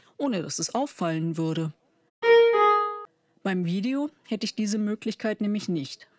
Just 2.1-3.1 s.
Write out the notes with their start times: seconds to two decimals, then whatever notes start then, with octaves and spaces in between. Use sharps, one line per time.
2.23 A#4
2.53 G#4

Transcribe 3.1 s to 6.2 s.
Beim Video hätte ich diese Möglichkeit nämlich nicht.